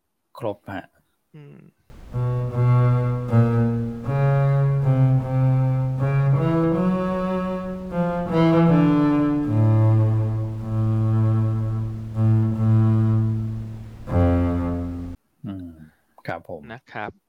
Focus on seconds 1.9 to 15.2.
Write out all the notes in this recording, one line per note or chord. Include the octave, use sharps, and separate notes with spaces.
B2
B2
A#2
C#3
C3
C3
C#3
E3
F#3
F3
E3
D3
A2
A2
A2
A2
F2